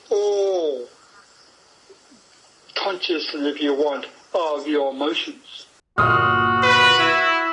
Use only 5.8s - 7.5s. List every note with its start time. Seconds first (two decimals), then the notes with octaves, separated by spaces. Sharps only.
5.98 G1 A#2 F#4 C6 D#6 F6
6.63 B4
6.99 E4 E6